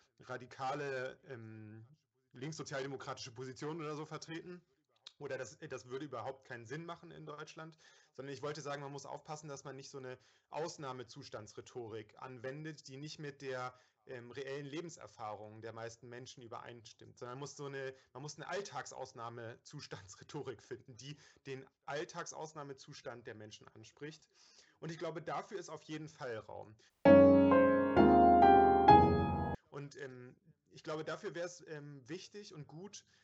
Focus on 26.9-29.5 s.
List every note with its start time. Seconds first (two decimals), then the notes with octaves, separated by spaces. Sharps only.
27.05 F#2 D#3 G#3 C#4 C#5
27.51 C5
27.96 D#2 D#3 G#3 C4 F4 F5
28.42 G4 G5
28.87 F#1 E2 C#3 E3 G#4 G#5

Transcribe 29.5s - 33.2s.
Und ähm, ich glaube, dafür wäre es ähm, wichtig und gut,